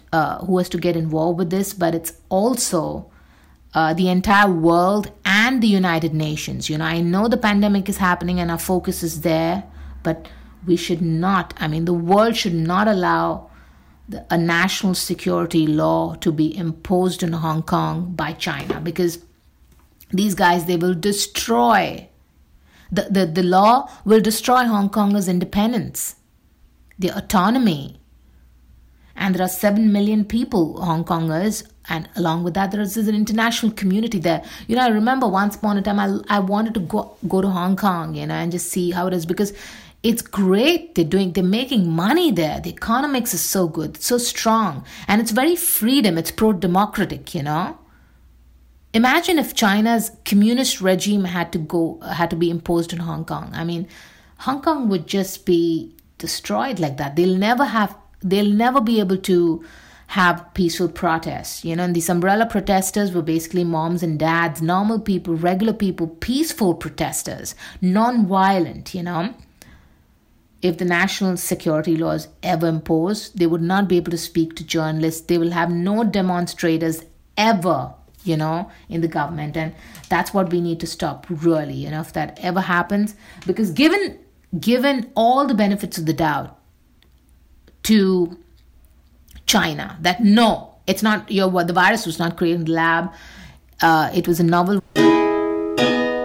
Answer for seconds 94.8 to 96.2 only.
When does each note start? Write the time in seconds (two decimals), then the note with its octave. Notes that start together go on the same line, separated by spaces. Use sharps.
94.96 E4 G#4 D#5
95.78 B3 D#5 G#5 A#5